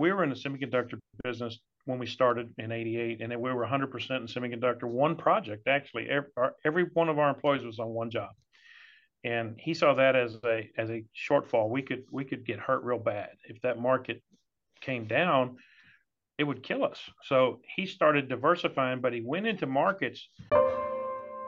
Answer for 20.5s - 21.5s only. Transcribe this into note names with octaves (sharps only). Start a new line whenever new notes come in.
D5
C5